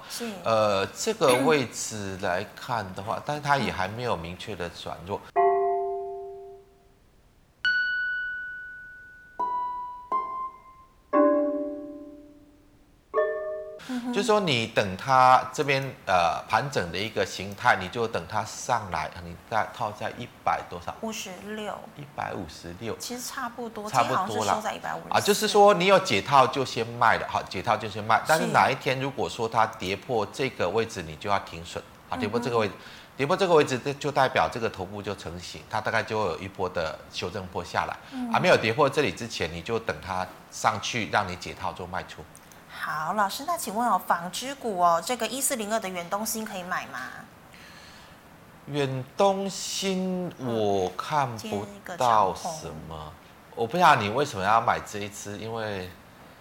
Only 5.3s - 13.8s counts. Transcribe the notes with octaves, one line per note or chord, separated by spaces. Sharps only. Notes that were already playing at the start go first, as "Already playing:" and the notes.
F#4 G4 F5 F#5 A5 C6
F#6
B5
C6
C#4 D4 E4 F#4 G4 D5
G4 A4 D#5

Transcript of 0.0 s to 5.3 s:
是。呃，这个位置来看的话，但是它也还没有明确的转弱。